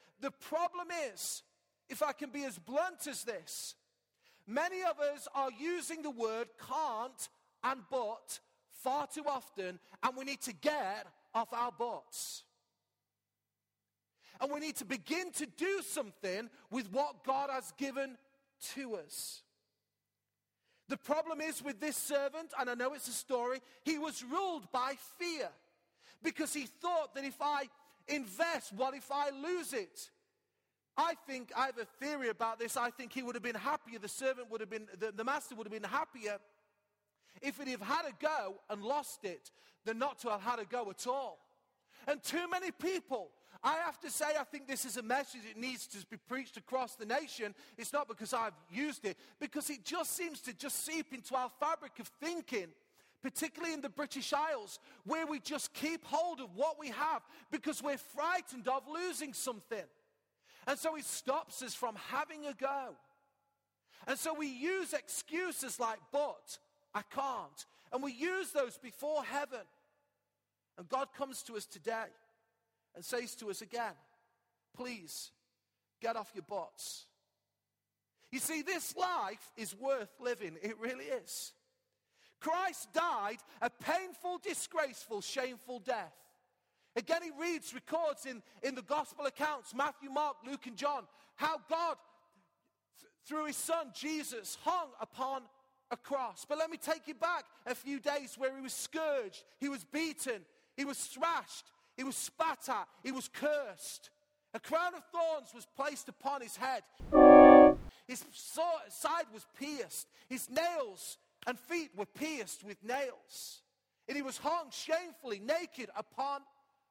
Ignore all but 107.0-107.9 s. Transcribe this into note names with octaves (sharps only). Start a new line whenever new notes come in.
C4 D#4 F#4 C#5 D5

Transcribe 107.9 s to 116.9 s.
His side was pierced. His nails and feet were pierced with nails. And he was hung shamefully, naked upon